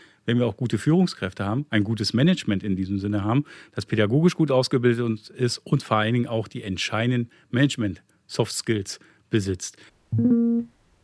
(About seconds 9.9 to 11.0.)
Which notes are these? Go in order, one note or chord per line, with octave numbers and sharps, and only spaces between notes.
A2
A#3
B3
A#3